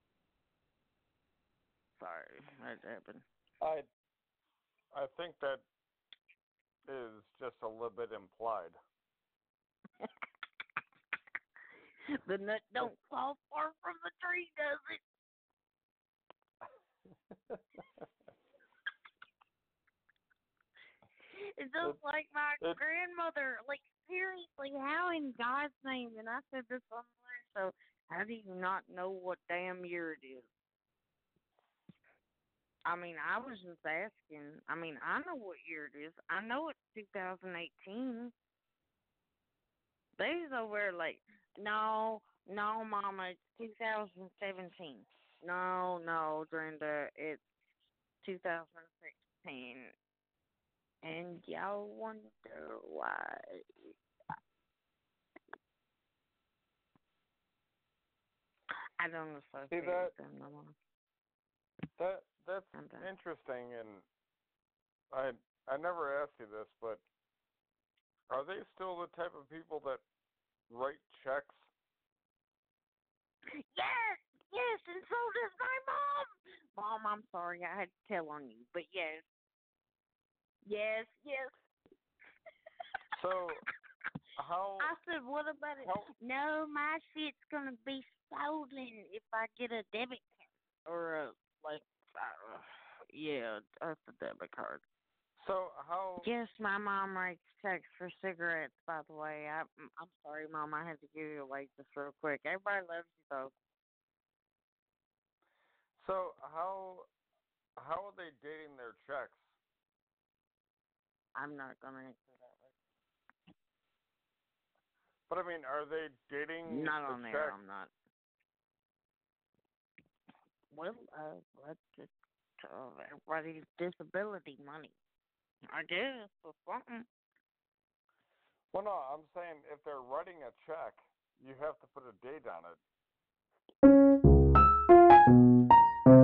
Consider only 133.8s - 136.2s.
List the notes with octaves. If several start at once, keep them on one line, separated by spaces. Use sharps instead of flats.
C#4
C#2
E6
F4
G#5
B2
A#5
C3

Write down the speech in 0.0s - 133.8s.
Sorry, that happened. I I think that is just a little bit implied. the nut don't fall far from the tree, does it? It's just like my it- grandmother. Like seriously, how in God's name? And I said this on the last show. How do you not know what damn year it is? I mean, I was just asking. I mean, I know what year it is. I know it's 2018. They's over there like, no, no, Mama, it's 2017. No, no, Brenda, it's 2016. And y'all wonder why. I don't associate See that? with them no more. That that's interesting, and I I never asked you this, but are they still the type of people that write checks? Yes, yes, and so does my mom. Mom, I'm sorry I had to tell on you, but yes, yes, yes. So how I said, what about it? how No, my shit's gonna be stolen if I get a debit card or a like, uh, yeah, that's a debit card. so how Yes, my mom writes checks for cigarettes. By the way, I, I'm sorry, mom. I had to give you away just real quick. Everybody loves you though. so how how are they dating their checks? I'm not gonna answer that. Right. But I mean, are they dating Not the on there. check? I'm not. Well, uh, let's just uh, everybody's disability money. I guess or something. Well, no, I'm saying if they're writing a check, you have to put a date on it.